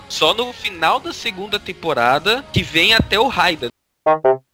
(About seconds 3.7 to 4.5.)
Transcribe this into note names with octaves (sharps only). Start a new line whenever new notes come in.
D#3
C3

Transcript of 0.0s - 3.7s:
Só no final da segunda temporada que vem até o Raida.